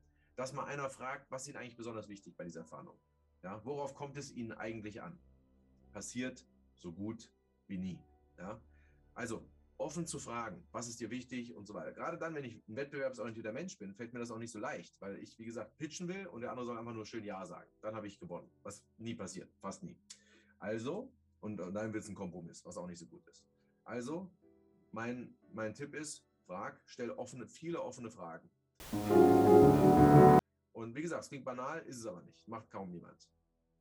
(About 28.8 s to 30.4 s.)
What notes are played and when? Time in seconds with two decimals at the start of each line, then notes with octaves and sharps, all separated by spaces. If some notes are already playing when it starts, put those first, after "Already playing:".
28.93 G#2
29.09 F#3 C#4 F4 G#4
29.27 G#2
29.45 F#3 C#4 F4 G#4
29.62 D2
29.79 D3 F#3 B3
29.97 D2
30.13 D3 F#3 B3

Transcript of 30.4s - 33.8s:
Und wie gesagt, es klingt banal, ist es aber nicht, macht kaum jemand.